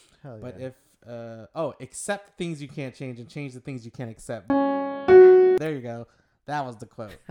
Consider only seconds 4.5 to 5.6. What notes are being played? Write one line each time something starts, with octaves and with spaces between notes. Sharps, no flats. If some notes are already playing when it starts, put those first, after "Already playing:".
Already playing: C#4
F#4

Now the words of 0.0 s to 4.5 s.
Hell But yeah. if uh oh, accept things you can't change and change the things you can't accept.